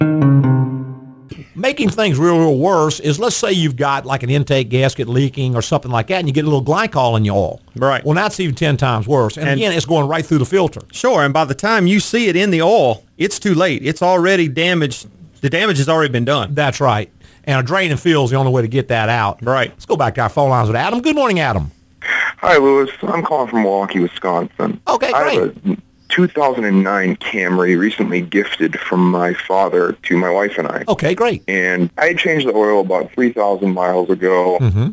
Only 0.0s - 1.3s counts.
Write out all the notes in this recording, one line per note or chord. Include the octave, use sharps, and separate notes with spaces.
D#3
C#3
C3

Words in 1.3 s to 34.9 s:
Making things real, real worse is let's say you've got like an intake gasket leaking or something like that, and you get a little glycol in your oil. Right. Well, that's even 10 times worse. And, And- again, it's going right through the filter. Sure, and by the time you see it in the oil, it's too late. It's already damaged. The damage has already been done. That's right. And a drain and fill is the only way to get that out. Right. Let's go back to our phone lines with Adam. Good morning, Adam. Hi, Louis. I'm calling from Milwaukee, Wisconsin. Okay, I have a 2009 Camry recently gifted from my father to my wife and I. Okay, great. And I had changed the oil about 3,000 miles ago Mhm.